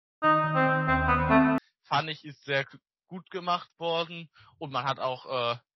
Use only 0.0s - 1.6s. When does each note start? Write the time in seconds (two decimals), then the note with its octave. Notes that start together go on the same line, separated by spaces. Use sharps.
0.23 D#3 D#4
0.44 D#3
0.55 C4
0.66 D#3
0.88 D#2 C4
1.08 D#3 B3
1.29 A3 C4